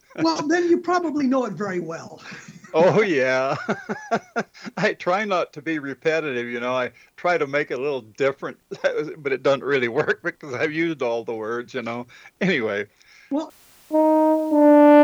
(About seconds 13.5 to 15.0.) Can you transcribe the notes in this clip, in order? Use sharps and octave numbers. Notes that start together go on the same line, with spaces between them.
D#4
D4